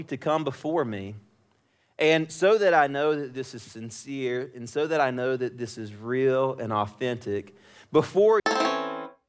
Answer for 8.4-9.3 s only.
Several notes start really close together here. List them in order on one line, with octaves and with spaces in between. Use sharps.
A4 A#3 C4 E3 C#4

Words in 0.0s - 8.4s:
you to come before me. And so that I know that this is sincere, and so that I know that this is real and authentic, before